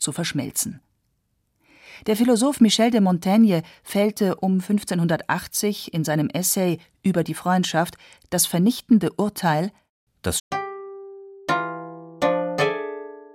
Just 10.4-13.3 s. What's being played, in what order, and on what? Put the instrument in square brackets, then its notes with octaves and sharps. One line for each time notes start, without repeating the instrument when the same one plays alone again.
[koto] G4
E3 F4 A#5
F3 D4
G#4 A4 D5 E5 G#5